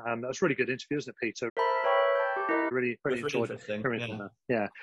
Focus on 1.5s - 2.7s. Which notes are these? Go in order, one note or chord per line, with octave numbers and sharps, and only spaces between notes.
A#4 C5 E5 A5 B5
B4 C#5 E5 G5 C#6
A5 G6
G4
E4 A#4 D#5